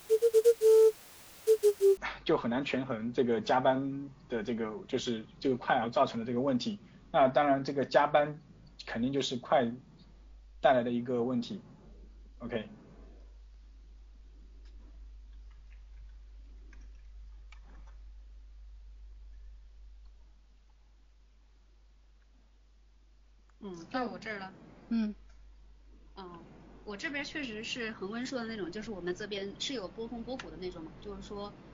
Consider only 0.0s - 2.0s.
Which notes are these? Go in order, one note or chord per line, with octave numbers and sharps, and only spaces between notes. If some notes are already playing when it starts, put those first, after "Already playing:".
A4
A#4
A4
A#4
A4
A4
G#4
G4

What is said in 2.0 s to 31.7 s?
就很难权衡这个加班的这个就是这个快而造成的这个问题。那当然，这个加班肯定就是快带来的一个问题。OK。嗯，到我这儿了。嗯。嗯，我这边确实是恒温说的那种，就是我们这边是有波峰波谷的那种嘛，就是说，